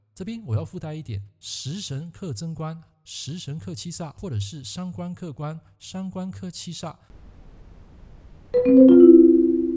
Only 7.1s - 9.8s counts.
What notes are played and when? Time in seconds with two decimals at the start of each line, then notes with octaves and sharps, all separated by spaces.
8.54 B4
8.65 C4
8.77 C5
8.89 F4
9.00 E4